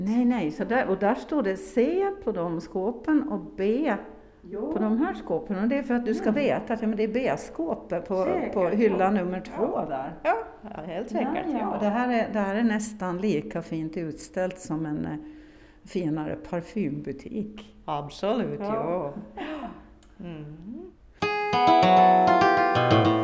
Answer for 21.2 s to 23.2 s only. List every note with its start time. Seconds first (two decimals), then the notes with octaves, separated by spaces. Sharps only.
21.22 G#4
21.53 B3
21.67 E4
21.83 F#3
21.97 A4
22.27 F4
22.41 G4
22.57 F4
22.75 B2
22.91 A2
23.05 A2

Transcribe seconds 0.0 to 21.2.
Nej, nej, så där, och där står det C på de skåpen och B på de här skåpen. Och det är för att du ska veta att ja, men det är B-skåpet på, Säkert, på hylla ja. nummer två där. Ja, ja helt säkert. Ja, Ja, och det, här är, det här är nästan lika fint utställt som en eh, finare parfymbutik. Absolut, Ja. ja. Mm.